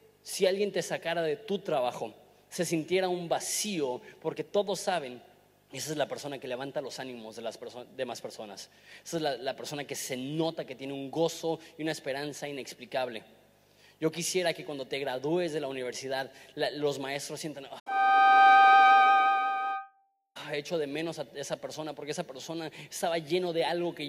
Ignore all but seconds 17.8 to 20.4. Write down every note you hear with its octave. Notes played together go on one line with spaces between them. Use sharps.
G5 D#6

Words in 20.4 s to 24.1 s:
he hecho de menos a esa persona porque esa persona estaba lleno de algo que